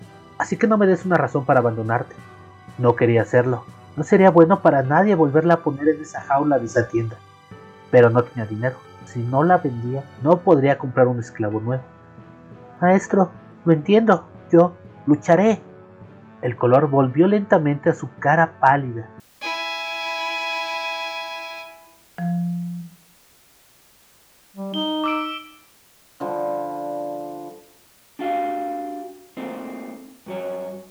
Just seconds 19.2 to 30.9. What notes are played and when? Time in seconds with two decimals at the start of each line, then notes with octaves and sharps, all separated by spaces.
19.42 E4 G#5
22.18 F3
24.56 G3
24.74 D#4 G7
25.04 D6 E6 D7
26.20 D3 F3 G3
28.19 D4 F#4 G4 F5
29.37 A3 A#3 C4 D#4
30.26 G2 F#3 C#5